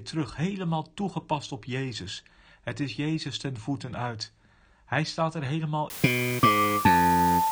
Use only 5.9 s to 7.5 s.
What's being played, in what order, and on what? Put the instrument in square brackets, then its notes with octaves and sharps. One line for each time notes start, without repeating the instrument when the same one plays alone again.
[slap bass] B2
[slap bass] G#2 [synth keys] D6
[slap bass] F2 [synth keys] A5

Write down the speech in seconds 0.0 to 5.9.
terug, helemaal toegepast op Jezus. Het is Jezus ten voeten uit. Hij staat er helemaal